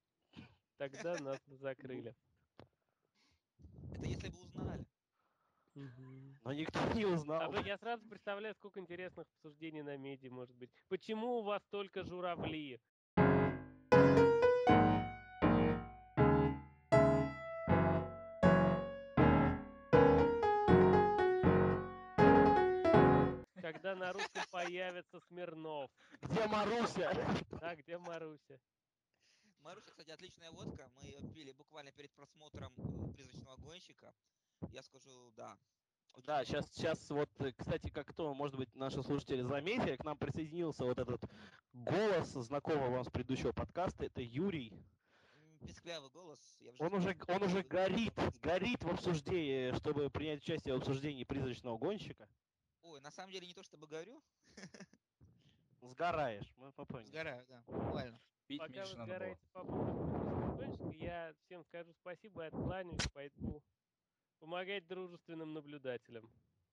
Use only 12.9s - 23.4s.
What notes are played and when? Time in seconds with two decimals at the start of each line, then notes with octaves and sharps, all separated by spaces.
13.17 G#1 F#2 C#3 G#3
13.92 G#1 F#2 C#3 G#3 B4
14.17 A#4
14.42 B4
14.67 A#1 G#2 D#3 A#3 F#5
15.42 A#1 G#2 D#3 A#3
16.17 D#2 C#3 G#3
16.92 D#2 C#3 G#3 E5
17.68 F#1 F#2 E3
18.43 F#1 F#2 E3 C#5
19.17 E1 D#2 D#3 A#3 C#4
19.93 E1 D#2 D#3 A#3 C#4 B4
20.18 A#4
20.43 G#4
20.68 F#1 F#2 D#3 F#3 F#4
20.81 A#4
20.93 G#4
21.18 F#4
21.43 F#1 F#2 D#3 F#3
22.18 F#1 E2 C#3 G#3 C#4 G#4
22.27 A#4
22.35 G#4
22.46 G#4
22.56 F#4
22.85 E4
22.93 F#1 E2 C#3 G#3 C#4 F#4